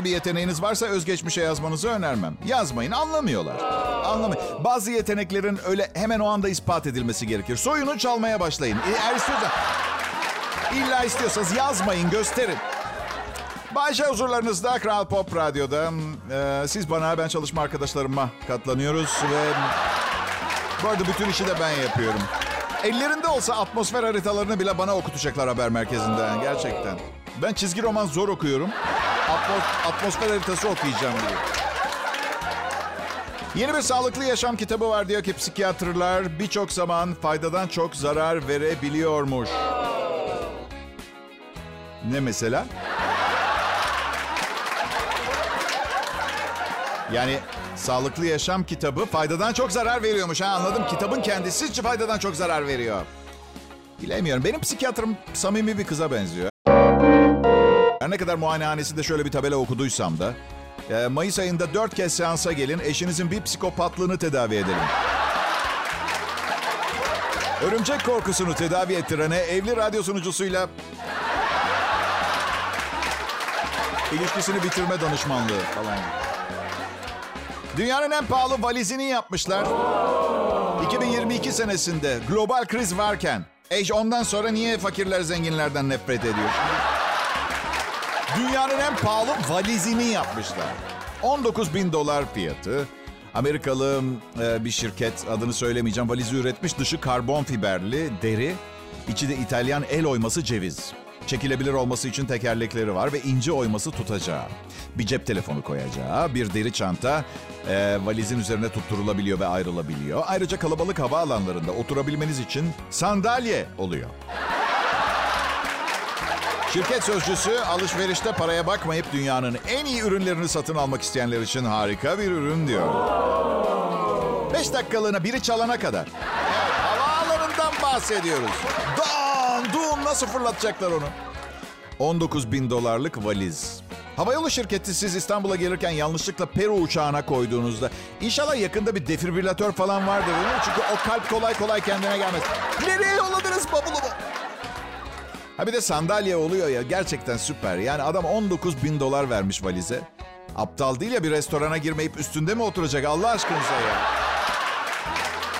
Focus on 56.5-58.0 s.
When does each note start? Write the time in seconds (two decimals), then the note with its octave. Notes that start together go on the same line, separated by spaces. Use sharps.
56.67 C#2 A#3 B4 C#5 D5 G5
57.00 C#4 D4 A#4 C5 G5
57.44 F#1 C#3 F3 A#4 B4 F5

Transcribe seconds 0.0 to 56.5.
bir yeteneğiniz varsa özgeçmişe yazmanızı önermem. Yazmayın, anlamıyorlar. Anlamayın. Bazı yeteneklerin öyle hemen o anda ispat edilmesi gerekir. Soyunu çalmaya başlayın. E, Eğer istiyorsanız, illa istiyorsanız yazmayın, gösterin. Bayşe huzurlarınızda Kral Pop Radyo'da. Ee, siz bana, ben çalışma arkadaşlarıma katlanıyoruz ve... Bu arada bütün işi de ben yapıyorum. Ellerinde olsa atmosfer haritalarını bile bana okutacaklar haber merkezinden. Gerçekten. Ben çizgi roman zor okuyorum. Atmos- atmosfer haritası okuyacağım diye. Yeni bir sağlıklı yaşam kitabı var diyor ki psikiyatrlar birçok zaman faydadan çok zarar verebiliyormuş. Ne mesela? Yani sağlıklı yaşam kitabı faydadan çok zarar veriyormuş. Ha anladım. Kitabın kendisi faydadan çok zarar veriyor. Bilemiyorum. Benim psikiyatrım samimi bir kıza benziyor.